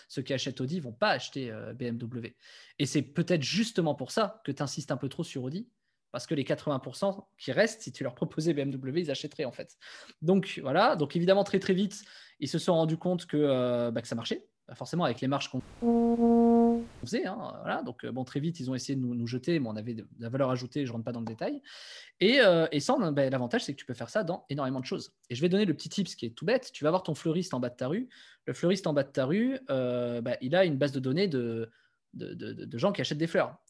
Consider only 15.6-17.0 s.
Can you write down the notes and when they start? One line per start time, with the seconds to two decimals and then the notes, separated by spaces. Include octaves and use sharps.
15.83 A#3
16.18 A#3